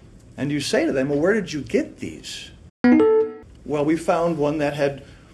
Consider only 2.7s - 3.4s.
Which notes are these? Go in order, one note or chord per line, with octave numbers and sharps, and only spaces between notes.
B3
D#4
A4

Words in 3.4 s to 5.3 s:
Well, we found one that had